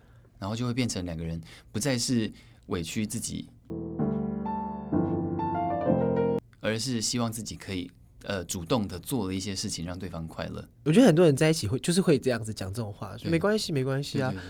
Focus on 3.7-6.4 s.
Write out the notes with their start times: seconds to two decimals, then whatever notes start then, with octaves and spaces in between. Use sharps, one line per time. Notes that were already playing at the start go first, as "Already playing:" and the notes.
Already playing: E1 E2 E3 A3
3.99 D2 D3 G3
4.46 A5
4.92 G1 F2 E3
5.39 A5
5.55 F5
5.70 D5
5.81 D5
5.86 F1 F2 C3 C5
6.01 A#4
6.16 A#4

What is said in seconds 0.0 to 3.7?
然后就会变成两个人不再是委屈自己，